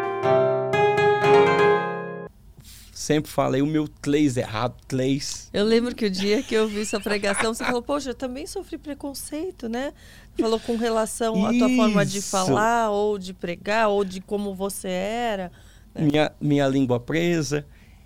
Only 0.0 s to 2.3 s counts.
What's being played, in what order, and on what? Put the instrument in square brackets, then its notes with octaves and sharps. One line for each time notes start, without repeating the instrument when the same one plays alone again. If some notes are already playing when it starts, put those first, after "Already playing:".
Already playing: [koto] A#2 F4 G4
C3 G3
G#4
G#4
C#3 F3 G#3 G#4
A#4
C5
G#4